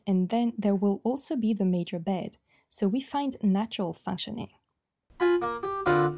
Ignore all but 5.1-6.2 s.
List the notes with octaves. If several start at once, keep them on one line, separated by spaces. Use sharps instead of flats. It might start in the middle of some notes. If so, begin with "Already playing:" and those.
F4 G#5 B5
A#3
G4
D3 C4 F4 A#4 B4 F5